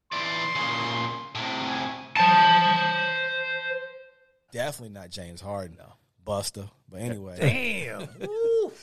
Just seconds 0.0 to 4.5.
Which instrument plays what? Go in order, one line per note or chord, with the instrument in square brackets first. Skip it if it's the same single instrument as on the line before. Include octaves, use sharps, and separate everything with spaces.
[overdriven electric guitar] E3 D5 [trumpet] C6
[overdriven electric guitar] A#2 C#3
A2 C3
[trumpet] G#5
[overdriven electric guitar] C5 A5